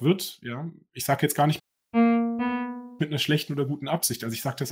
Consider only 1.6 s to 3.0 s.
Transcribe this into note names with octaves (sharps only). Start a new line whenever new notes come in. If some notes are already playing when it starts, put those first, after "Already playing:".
A#3
B3